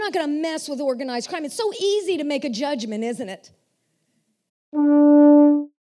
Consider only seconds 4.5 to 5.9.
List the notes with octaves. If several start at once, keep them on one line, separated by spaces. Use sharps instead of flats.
D4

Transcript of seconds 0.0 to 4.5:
not to mess with organized crime. It's so easy to make a judgment, isn't it?